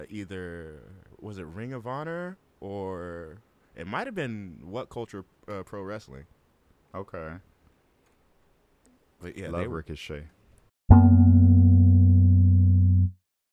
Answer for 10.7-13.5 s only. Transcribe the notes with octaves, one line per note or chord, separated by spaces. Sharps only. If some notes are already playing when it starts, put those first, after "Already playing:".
F#2 A#3 B3